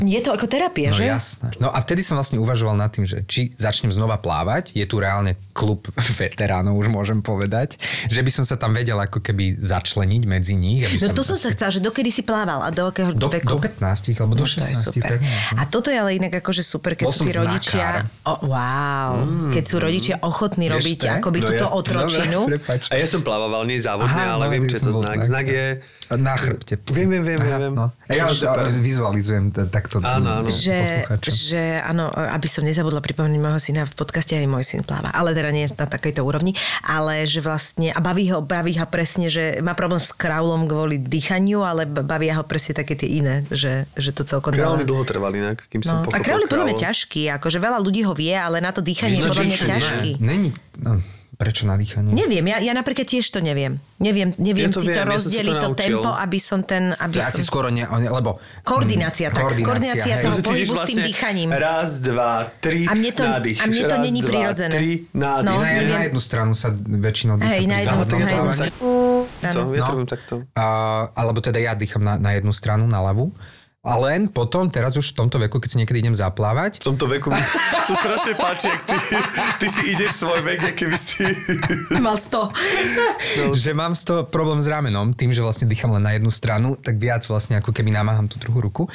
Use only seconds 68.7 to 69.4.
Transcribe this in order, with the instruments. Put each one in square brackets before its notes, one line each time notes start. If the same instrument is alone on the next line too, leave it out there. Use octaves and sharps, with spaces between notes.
[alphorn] B3